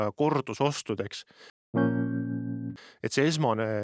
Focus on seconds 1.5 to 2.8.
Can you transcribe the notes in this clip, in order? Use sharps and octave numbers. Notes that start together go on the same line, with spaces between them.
A#2 F3 A#3 C#4 G6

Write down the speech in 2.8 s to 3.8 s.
et see esmane,